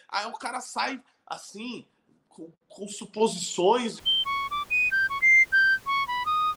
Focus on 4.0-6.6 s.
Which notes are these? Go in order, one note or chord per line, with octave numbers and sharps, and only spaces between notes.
G7
C#6
D6
D#7
G6
C#6
C7
G6
C#6
B5
D#6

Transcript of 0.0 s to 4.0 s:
aí o cara sai assim, com, com suposições,